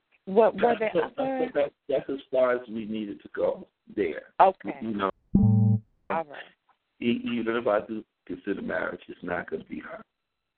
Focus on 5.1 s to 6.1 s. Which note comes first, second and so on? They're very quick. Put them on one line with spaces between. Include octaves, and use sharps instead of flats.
G3 A3 A2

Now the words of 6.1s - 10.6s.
all right. Even if I do consider marriage, it's not going to be her.